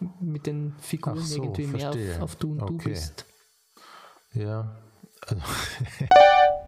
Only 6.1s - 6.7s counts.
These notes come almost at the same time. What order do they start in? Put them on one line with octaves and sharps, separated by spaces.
F#5 D5 G5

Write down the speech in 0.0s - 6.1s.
mit den Figuren so, irgendwie verstehe. mehr auf, auf Du und okay. Du bist. Ja, also,